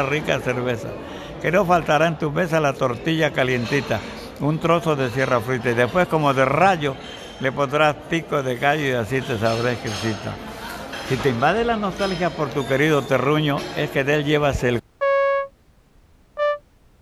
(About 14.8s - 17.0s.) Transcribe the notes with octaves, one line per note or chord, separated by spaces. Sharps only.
C#5
D5